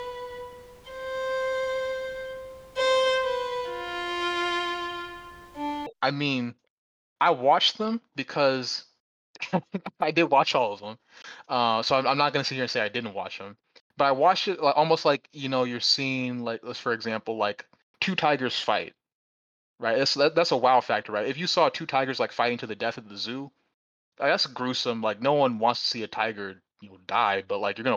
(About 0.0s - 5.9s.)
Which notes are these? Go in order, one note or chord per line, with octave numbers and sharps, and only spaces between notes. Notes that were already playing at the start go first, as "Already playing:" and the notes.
Already playing: B4
C5
C5
B4
F4
D4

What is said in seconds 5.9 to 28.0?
I mean, I watched them because I did watch all of them. Uh, so I'm, I'm not gonna sit here and say I didn't watch them but I watched it like, almost like you know you're seeing like let's for example like two tigers fight, right? That's that, that's a wow factor, right? If you saw two tigers like fighting to the death at the zoo, like, that's gruesome. Like no one wants to see a tiger you know die, but like you're gonna